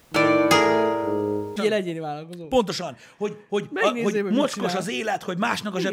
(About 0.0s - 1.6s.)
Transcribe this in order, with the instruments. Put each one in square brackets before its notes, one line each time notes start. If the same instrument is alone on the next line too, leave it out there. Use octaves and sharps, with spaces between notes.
[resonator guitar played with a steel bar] A2 D5 [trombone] D#3
[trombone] A3 [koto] G#4 A#4
[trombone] G#2